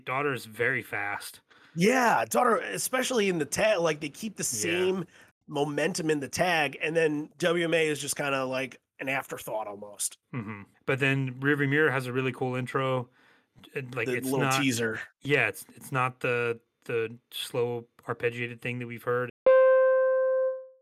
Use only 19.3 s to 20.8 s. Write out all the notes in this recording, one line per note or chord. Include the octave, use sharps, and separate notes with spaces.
C5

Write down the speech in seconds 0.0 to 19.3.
Daughter is very fast. Yeah, "Daughter," especially in the tag, like they keep the same momentum in the tag, and then WMA is just kind of like an afterthought almost. hmm But then Rearview Mirror has a really cool intro. Like the it's little not teaser. yeah it's it's not the the slow arpeggiated thing that we've heard.